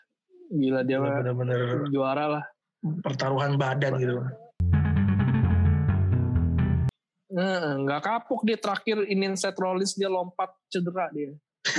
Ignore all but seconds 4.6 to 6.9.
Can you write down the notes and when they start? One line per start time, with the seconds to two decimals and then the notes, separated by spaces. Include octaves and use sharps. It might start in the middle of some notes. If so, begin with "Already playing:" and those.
Already playing: F2
4.73 D3 G#3
4.85 G#3
4.96 G2 G3
5.08 F#3
5.19 C3 G#3
5.28 A#3
5.34 A3
5.43 F2
5.50 G#3
5.65 D3
5.88 F#2
6.12 B2
6.35 E2
6.58 C3 G3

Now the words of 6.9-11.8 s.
Nah, nggak kapok dia terakhir ini set Rollins dia lompat cedera dia.